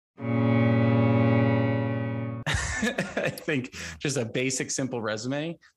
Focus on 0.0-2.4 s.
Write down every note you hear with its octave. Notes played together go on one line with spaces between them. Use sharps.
G2 A#2 C#3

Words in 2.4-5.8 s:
I think just a basic, simple resume